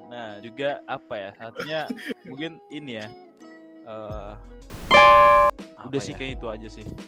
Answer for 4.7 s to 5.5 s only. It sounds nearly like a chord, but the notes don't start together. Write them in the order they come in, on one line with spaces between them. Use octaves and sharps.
C6 D5 G#5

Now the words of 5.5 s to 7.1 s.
udah sih kayak itu aja sih.